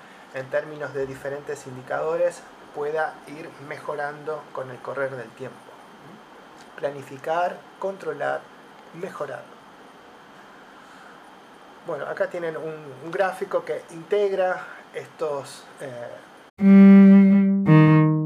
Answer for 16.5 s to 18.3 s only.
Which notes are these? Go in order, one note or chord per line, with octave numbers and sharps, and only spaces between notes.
G3
D#3